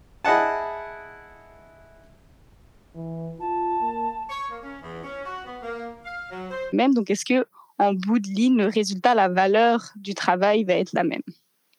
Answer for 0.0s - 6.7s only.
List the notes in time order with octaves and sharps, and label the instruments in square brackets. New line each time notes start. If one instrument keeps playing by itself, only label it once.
[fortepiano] E4 G#4 D#5 F#5 A5
[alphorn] E3
[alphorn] F4 [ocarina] A5
[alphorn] A#3
[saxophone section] C#5
A#3
C#4
E2
C#4
F#4
B3
A#3
F5
F#3
C5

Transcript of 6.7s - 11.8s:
même? Donc, est-ce que en bout de ligne, le résultat, la valeur du travail va être la même.